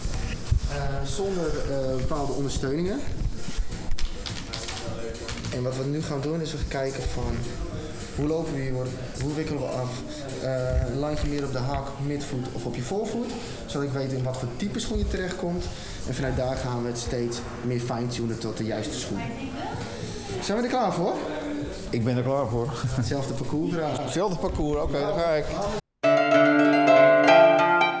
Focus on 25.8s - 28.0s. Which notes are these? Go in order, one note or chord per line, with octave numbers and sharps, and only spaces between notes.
D3 E5
F5
D3 E5
F5
E5
G3
F5
C5 E5
D3
F5
F3 E5 G5
F3
G5